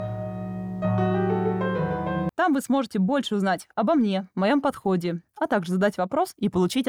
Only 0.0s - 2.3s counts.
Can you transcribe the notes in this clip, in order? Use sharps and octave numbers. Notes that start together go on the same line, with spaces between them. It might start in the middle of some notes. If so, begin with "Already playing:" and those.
Already playing: B1 A2 F#3 D#5
A2 F#3 A3 D#5
F#4
G4
A4
A4
C5
E2 D#3 F#3 B4
B4
C5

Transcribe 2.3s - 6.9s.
Там вы сможете больше узнать обо мне, моем подходе, а также задать вопрос и получить